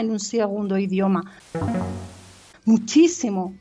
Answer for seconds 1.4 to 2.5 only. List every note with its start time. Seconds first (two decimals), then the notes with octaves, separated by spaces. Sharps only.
1.55 E3
1.61 G2
1.68 A#3
1.74 F#3
1.81 F#2